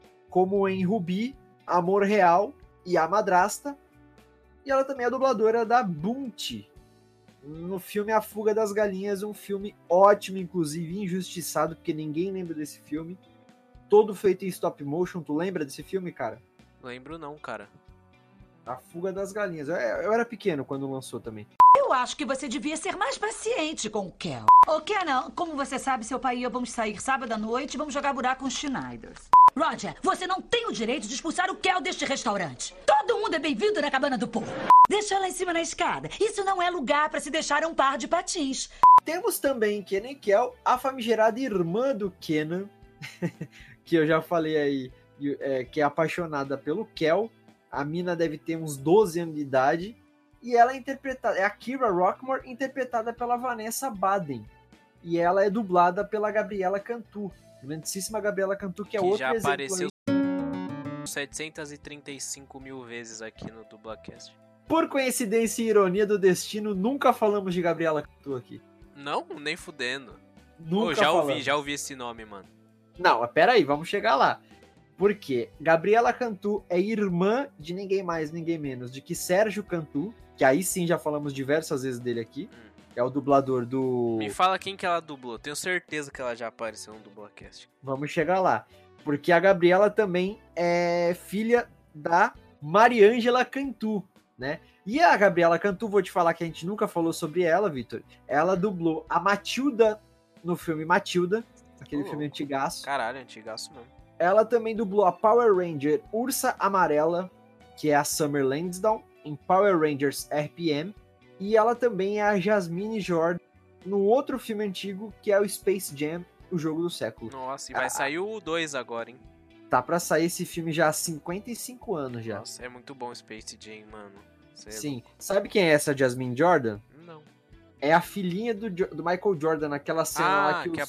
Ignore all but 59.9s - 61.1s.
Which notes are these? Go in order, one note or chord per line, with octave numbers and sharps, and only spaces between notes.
F#3 C#4
F#3
E2
F#3
D3
D3